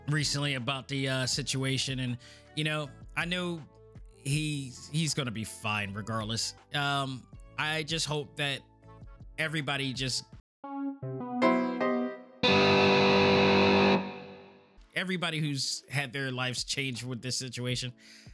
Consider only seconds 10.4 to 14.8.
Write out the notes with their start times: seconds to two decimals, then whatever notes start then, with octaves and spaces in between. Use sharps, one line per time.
10.64 C#4
11.03 C3
11.20 B3
11.42 F#3 E4 C5
11.80 G4 C5 D#5
12.44 G3 B3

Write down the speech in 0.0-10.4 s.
recently about the uh, situation, and you know, I know he's he's gonna be fine regardless. Um, I just hope that everybody just